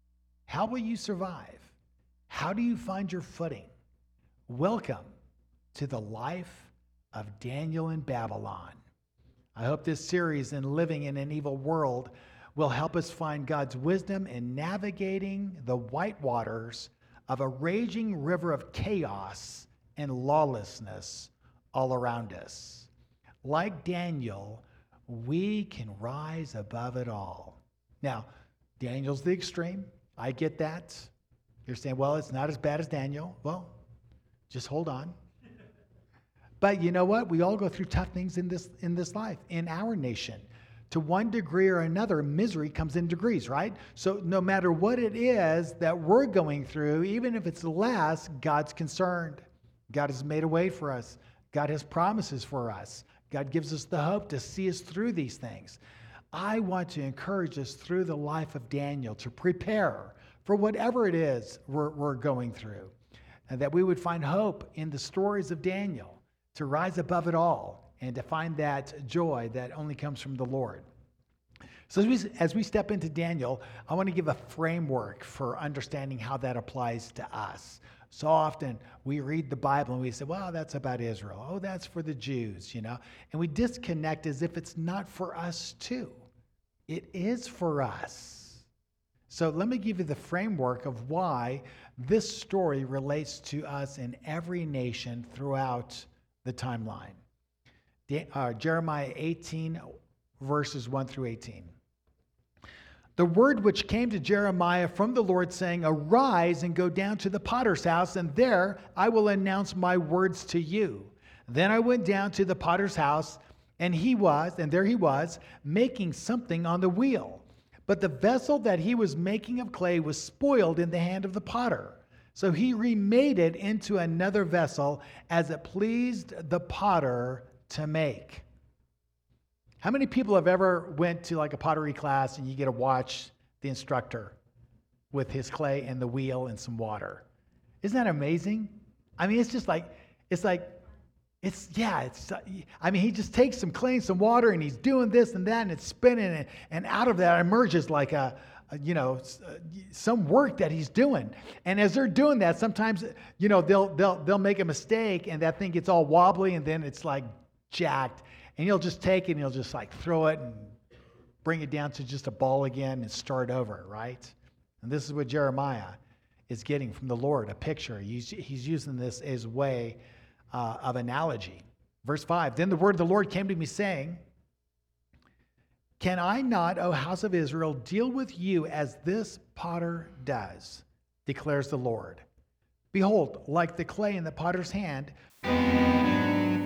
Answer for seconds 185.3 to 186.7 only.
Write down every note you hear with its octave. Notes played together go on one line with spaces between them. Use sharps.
F2 G#3 B3 D#4 G4
G#2 F#3 D4